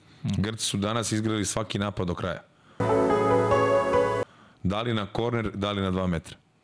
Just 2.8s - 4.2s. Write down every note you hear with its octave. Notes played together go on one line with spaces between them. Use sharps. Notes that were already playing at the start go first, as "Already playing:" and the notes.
Already playing: A1 A2 F#3 B4
A4
G#4
B4
C#5
B4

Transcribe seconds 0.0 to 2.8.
Grci su danas izgledali svaki napad do kraja.